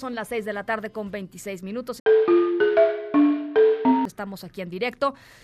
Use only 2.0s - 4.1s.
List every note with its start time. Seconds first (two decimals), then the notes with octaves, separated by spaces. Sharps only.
2.06 A4
2.28 F4
2.60 G#4
2.77 E5
3.14 D4
3.56 A4
3.85 C4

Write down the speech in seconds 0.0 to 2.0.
Son las 6 de la tarde con 26 minutos.